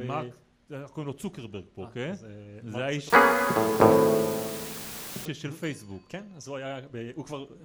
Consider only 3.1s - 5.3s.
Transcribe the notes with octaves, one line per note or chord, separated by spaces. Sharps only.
A#3 B3 C#4 G#4
A2
G#1 A2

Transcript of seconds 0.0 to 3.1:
מרק קוראים לו צוקרברג פה, אה, כן? אה, זה האיש?